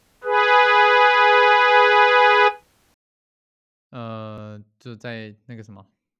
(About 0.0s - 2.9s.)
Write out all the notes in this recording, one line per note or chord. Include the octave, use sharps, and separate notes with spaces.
G#4 B4